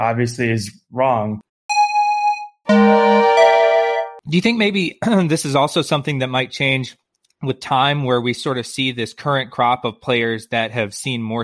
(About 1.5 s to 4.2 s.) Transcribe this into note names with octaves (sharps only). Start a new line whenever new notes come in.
G#5
G#3 A#4 D5 G5
E5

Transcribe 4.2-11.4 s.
Do you think maybe this is also something that might change with time where we sort of see this current crop of players that have seen more